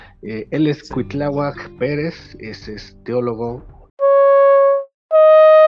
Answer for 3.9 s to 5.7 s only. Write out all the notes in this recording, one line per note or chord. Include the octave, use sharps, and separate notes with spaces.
C#5
D#5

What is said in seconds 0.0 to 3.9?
Eh, él es Cuitláhuac Pérez, es, teólogo,